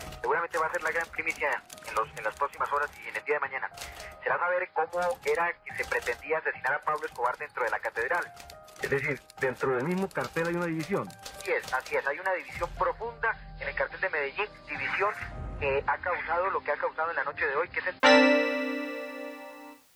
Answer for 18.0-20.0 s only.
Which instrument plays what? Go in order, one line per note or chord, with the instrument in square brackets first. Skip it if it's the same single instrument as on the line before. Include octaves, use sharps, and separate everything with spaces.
[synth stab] C4 D4 A#4 D5 B6 E7